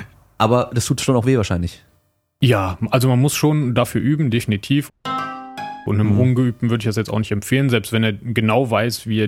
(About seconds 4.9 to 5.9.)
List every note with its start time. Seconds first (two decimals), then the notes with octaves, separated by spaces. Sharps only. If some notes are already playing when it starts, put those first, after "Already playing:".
5.05 C4
5.18 G4
5.57 G#5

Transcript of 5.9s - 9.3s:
Und einem Mhm. Ungeübten würde ich das jetzt auch nicht empfehlen, selbst wenn er genau weiß, wie er